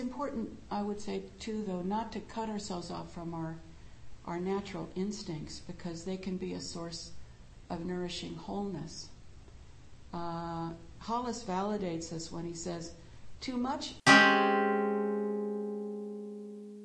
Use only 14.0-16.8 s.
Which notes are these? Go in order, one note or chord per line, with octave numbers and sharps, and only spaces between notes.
G#3 C4 C#4 G4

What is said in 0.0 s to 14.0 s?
important, I would say, too, though, not to cut ourselves off from our, our natural instincts because they can be a source of nourishing wholeness. Uh, Hollis validates this when he says, too much